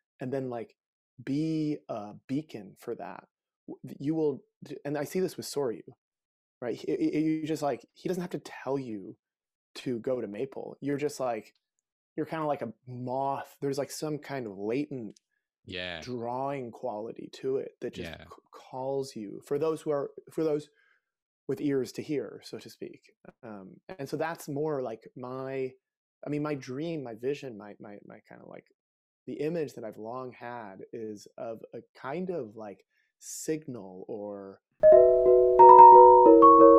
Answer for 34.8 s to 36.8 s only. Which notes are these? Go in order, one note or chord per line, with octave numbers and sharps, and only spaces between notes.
D#5
F#4 B4 E5
F#4 B4
F#4 B4 A#5
B5
A#5
F#4 B4
E4 A#4 C#5
C#6
E4 A#4 C#5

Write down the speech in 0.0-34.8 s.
and then like be a beacon for that you will and i see this with soryu right? You just like he doesn't have to tell you to go to maple. You're just like you're kind of like a moth. There's like some kind of latent yeah. drawing quality to it that just Yeah. c- calls you for those who are for those with ears to hear so to speak. Um, and so that's more like my i mean my dream my vision my my, my kind of like the image that i've long had is of a kind of like signal or